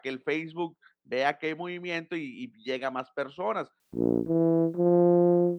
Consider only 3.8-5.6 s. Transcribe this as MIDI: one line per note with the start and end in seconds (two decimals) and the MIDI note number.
3.95 4.20 34
4.28 4.66 52
4.76 5.53 53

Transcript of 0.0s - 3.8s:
que el Facebook vea que hay movimiento y, llega a más personas.